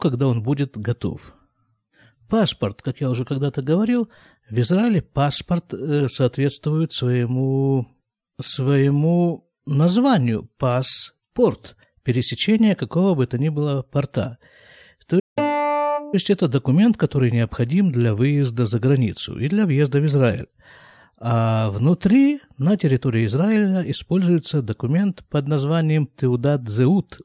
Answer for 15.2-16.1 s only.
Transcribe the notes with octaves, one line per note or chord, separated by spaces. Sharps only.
D4